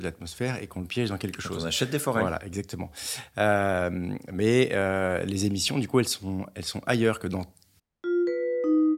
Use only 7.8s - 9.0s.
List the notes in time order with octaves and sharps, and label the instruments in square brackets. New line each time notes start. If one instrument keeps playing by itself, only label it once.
[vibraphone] F4
B4
D#4